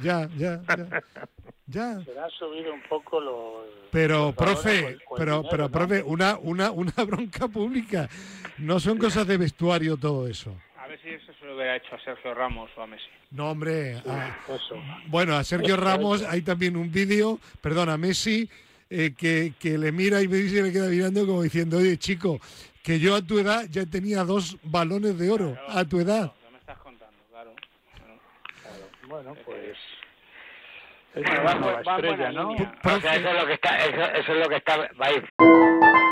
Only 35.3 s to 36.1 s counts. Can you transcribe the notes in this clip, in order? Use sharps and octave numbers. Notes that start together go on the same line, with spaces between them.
E4 B4 C6
B5
A5
A5
C6